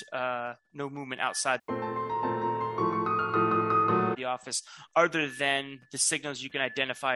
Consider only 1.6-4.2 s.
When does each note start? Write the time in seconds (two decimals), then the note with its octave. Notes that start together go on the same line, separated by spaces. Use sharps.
1.68 A#2 A3 C4 C6
1.82 A5
1.96 C6
2.10 A#5
2.23 A#2 A3 C4 A5
2.42 A#5
2.60 C6
2.78 A2 F3 A3 C#6
2.93 C#6
3.06 D#6
3.19 F6
3.34 A2 F3 A3 D#6
3.51 D#6
3.70 D#6
3.88 A#2 F#3 A3 D#6